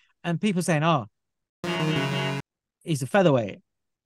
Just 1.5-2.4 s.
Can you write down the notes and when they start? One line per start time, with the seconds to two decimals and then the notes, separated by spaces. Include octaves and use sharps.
1.64 F#2 F3 F#3
1.80 D#3
1.87 F#2 F#3
1.96 C#3
2.11 F#2 F#3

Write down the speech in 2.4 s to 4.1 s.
he's a featherweight,